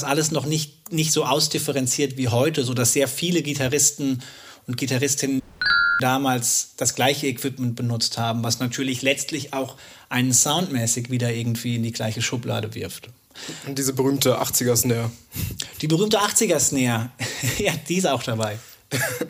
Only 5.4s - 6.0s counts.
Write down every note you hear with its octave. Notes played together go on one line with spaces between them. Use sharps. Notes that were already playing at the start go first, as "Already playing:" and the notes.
F6 F#6 G#6